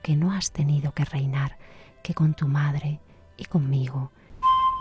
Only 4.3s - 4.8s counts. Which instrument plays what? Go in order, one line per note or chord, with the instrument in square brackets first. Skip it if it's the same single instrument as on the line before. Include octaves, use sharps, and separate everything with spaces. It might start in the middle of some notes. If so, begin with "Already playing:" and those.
[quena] C6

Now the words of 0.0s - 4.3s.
que no has tenido que reinar, que con tu madre y conmigo,